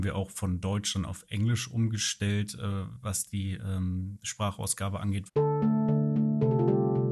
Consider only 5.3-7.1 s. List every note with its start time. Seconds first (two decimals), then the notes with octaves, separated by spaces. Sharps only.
5.36 D3 A4
5.62 A3
5.88 D3
6.16 A3
6.41 C3 A4
6.51 G4
6.59 F4
6.68 G3 G4
6.95 C3